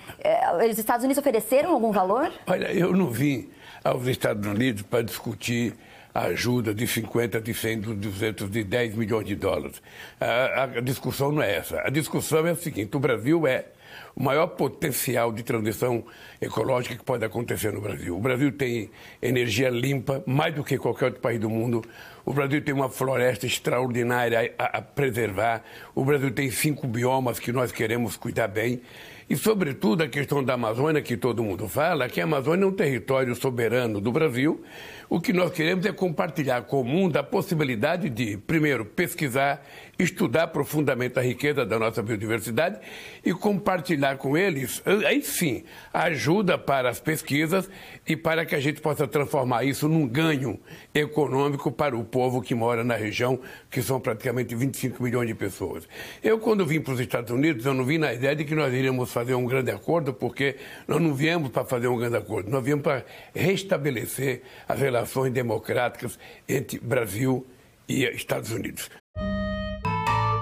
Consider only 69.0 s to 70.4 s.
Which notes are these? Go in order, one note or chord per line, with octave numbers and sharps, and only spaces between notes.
F#1 B1 G3 D#5
G#2 E3 A3 A4 B5
A1 A2 D5 A#5 B5 A#6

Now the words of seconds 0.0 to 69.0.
é os Estados Unidos ofereceram algum valor? Olha, eu não vim aos Estados Unidos para discutir a ajuda de 50, de 100, de 200, de 10 milhões de dólares. A, a discussão não é essa. A discussão é a seguinte: o Brasil é o maior potencial de transição ecológica que pode acontecer no Brasil. O Brasil tem energia limpa, mais do que qualquer outro país do mundo. O Brasil tem uma floresta extraordinária a, a preservar. O Brasil tem cinco biomas que nós queremos cuidar bem. E, sobretudo, a questão da Amazônia, que todo mundo fala, que a Amazônia é um território soberano do Brasil. O que nós queremos é compartilhar com o mundo a possibilidade de, primeiro, pesquisar, estudar profundamente a riqueza da nossa biodiversidade e compartilhar com eles, aí sim, ajuda para as pesquisas e para que a gente possa transformar isso num ganho econômico para o povo que mora na região, que são praticamente 25 milhões de pessoas. Eu, quando vim para os Estados Unidos, eu não vim na ideia de que nós iríamos fazer um grande acordo, porque nós não viemos para fazer um grande acordo, nós viemos para restabelecer as relações democráticas entre Brasil e Estados Unidos.